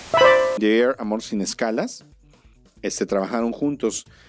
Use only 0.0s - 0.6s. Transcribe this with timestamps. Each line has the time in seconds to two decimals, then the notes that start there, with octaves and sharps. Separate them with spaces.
0.14 E5
0.17 B5
0.21 C5
0.24 D5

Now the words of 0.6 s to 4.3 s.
the Air, Amor sin escalas. Este, trabajaron juntos.